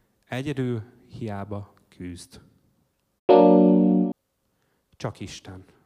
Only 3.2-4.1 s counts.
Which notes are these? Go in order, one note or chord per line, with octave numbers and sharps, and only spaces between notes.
F#3 A#3 D4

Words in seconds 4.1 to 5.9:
Csak Isten